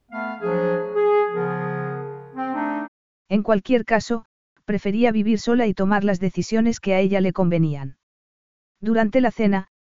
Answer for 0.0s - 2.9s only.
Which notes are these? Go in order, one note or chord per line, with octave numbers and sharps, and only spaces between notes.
A3 B3 F5
F3 F#3 D4 G#4
G#4
C#3 F3 B3 G#4 A#4
C4
A3 D4 D#4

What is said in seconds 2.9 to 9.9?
En cualquier caso, prefería vivir sola y tomar las decisiones que a ella le convenían. Durante la cena,